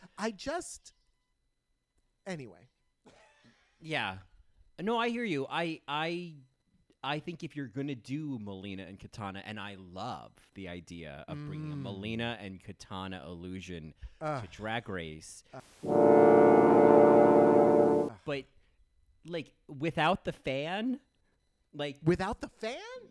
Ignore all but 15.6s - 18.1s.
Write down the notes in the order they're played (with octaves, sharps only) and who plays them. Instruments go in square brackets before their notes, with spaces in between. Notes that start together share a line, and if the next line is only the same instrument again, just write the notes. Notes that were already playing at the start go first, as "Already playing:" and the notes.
[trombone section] A1 F#2 A#2 D3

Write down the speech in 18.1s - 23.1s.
but like without the fan, like Without the fan,